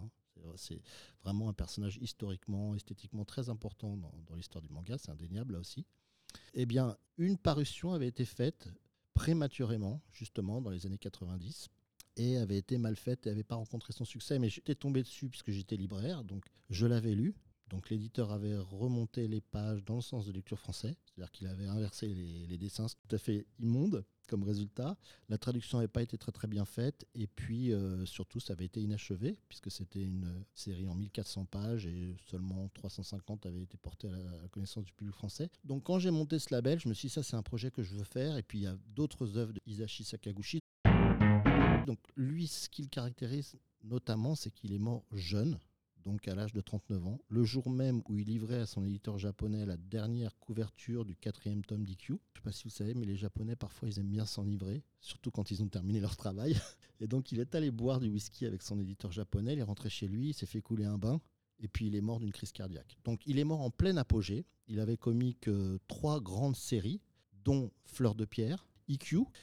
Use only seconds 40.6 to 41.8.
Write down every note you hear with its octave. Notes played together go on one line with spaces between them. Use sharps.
A1 F#2 A#2 G3
G#2
F1 F#2 C#4
A#1 D#2 D3 E3